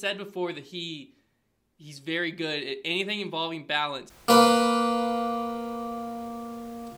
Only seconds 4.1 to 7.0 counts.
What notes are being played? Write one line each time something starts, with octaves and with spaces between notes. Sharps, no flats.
A#3 B4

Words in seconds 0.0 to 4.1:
said before that he he's very good at anything involving balance.